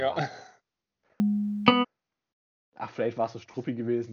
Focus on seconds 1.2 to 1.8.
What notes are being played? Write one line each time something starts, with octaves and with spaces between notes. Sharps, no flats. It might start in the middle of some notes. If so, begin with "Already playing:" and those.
Already playing: G#3
B3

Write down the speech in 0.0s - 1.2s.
ja.